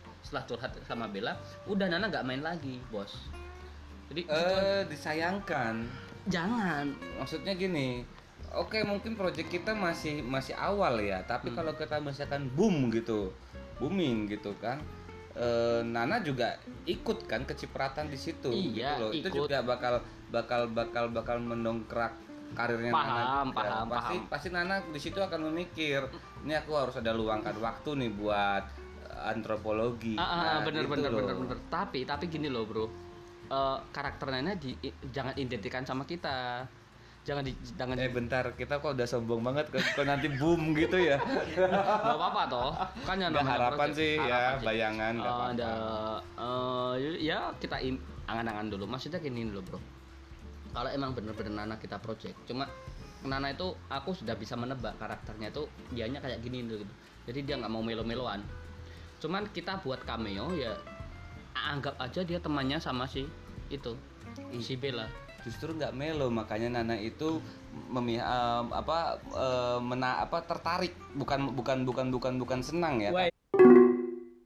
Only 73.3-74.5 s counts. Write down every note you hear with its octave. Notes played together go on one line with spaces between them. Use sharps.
G4
F#4
B3
F4
F#4